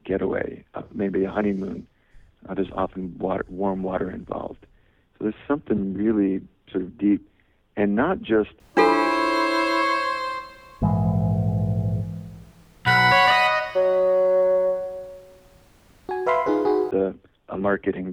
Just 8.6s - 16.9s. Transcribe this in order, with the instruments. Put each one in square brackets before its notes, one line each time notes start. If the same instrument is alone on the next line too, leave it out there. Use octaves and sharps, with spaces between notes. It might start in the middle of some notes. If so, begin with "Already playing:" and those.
[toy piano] D4 F4 A4 [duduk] E4 [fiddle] C5 [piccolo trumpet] C#5
[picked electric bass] A#1 G#2 E3 G#3
[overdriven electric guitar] B1 [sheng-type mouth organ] F#5 B5
[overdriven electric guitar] C#5
D5 D#5
[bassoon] F#3
[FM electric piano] F#4 G#5
B4 E5 F5 B5 C6
D#4 F4 G#4 B4
F#4 G#4